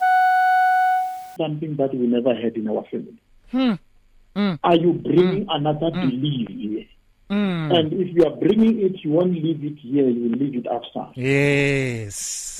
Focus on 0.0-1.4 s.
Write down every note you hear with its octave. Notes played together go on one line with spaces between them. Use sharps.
F#5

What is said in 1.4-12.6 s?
something that we never had in our family. Hmm. Hmm. Are you bringing hmm. another belief here? And if you are bringing it, you won't leave it here, you will leave it outside. Yes.